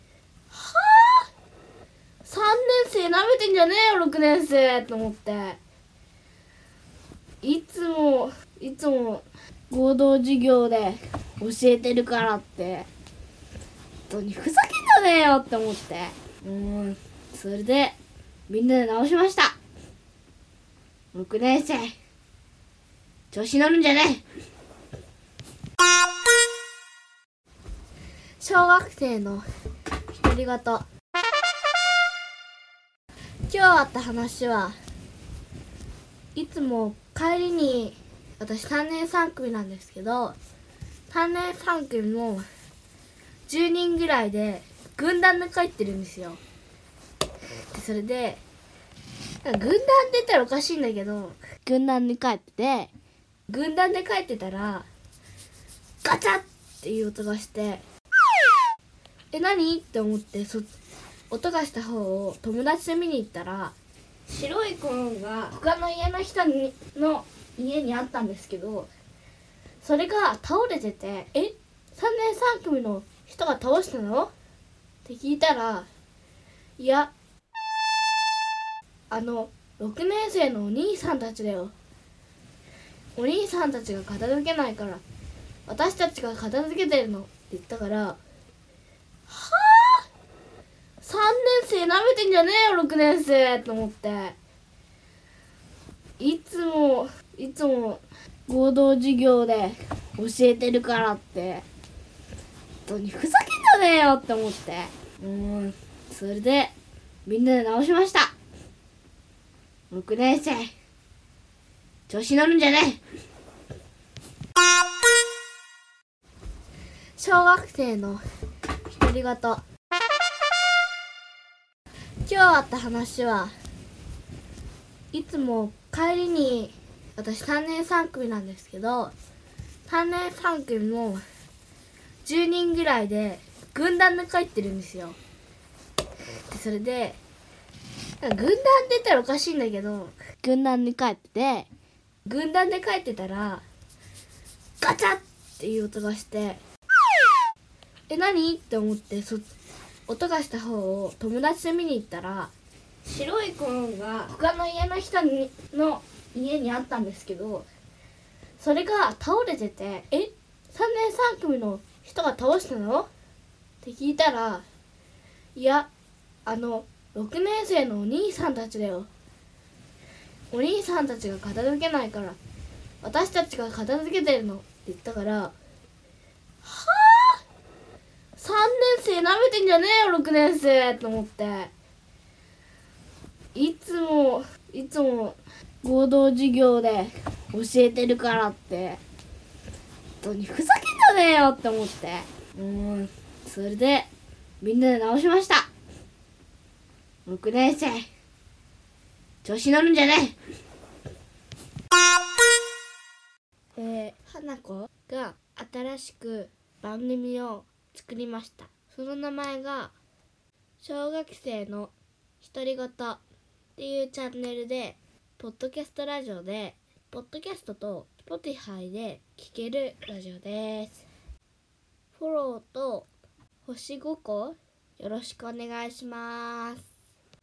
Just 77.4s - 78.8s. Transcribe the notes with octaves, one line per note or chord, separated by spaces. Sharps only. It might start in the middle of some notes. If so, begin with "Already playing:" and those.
A5